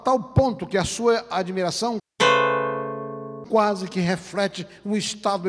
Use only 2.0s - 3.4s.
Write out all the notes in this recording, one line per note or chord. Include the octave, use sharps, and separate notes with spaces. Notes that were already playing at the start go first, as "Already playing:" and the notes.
C#3 A3 B4 C5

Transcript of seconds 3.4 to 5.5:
quase que reflete um estado